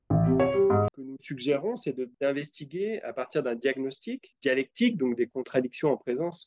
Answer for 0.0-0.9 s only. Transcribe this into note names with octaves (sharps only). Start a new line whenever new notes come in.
A1
C3
C#5
G3
G#2